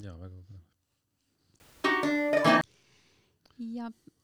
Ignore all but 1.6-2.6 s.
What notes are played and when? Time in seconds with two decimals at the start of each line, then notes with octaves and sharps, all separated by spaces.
1.84 D#4 F#4 G4
2.03 D4
2.33 D5 D#5
2.44 E3 A#3 C4 D#4 A5